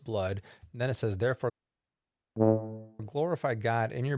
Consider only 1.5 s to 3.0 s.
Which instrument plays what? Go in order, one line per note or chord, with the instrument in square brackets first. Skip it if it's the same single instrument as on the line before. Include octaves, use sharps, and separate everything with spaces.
[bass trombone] A2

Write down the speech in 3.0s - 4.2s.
glorify god in your